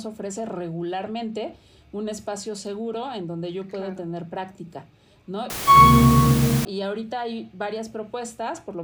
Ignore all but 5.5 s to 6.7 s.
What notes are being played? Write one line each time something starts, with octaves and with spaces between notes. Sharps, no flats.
C#2 C3 D#3 A#3 C#6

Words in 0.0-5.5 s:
ofrece regularmente un espacio seguro en donde yo puedo tener práctica. ¿no?